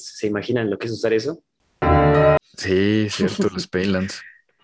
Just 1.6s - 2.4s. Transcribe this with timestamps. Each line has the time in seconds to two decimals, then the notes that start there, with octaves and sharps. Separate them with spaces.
1.82 D#2 D3
2.14 D#5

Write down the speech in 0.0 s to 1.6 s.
¿Se imaginan lo que es usar eso?